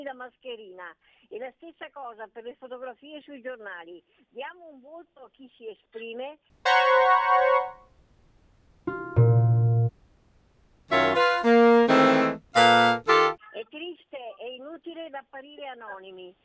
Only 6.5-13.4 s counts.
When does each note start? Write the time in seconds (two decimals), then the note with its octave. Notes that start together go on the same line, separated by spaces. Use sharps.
6.65 C5 C#5 F#5 A#5 B5 C#6
8.87 F4
9.16 A#2
10.91 F#2 D#3 C#4 F4 C#5 E5
11.15 F4 B4
11.44 A#3
11.87 D#3 E3 G#3 A3 C4
12.55 A#2 A#3 A4 B4 F5
13.07 D#3 F4 G4 A4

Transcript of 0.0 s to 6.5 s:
la mascherina. E la stessa cosa per le fotografie sui giornali. Diamo un volto a chi si esprime.